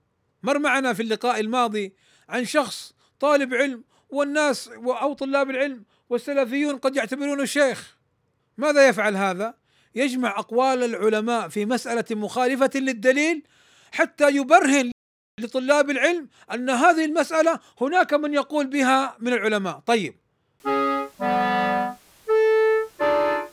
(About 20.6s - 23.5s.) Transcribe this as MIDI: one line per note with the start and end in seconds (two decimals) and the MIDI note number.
20.66 21.00 61
20.66 21.00 68
21.21 21.87 50
21.21 21.87 53
21.21 21.87 55
21.21 21.87 59
22.29 22.80 69
23.00 23.40 62
23.00 23.40 63
23.00 23.40 65
23.00 23.40 68
23.00 23.40 69
23.00 23.40 74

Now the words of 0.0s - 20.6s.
مر معنا في اللقاء الماضي عن شخص طالب علم والناس أو طلاب العلم والسلفيون قد يعتبرونه شيخ ماذا يفعل هذا؟ يجمع أقوال العلماء في مسألة مخالفة للدليل حتى يبرهن لطلاب العلم أن هذه المسألة هناك من يقول بها من العلماء، طيب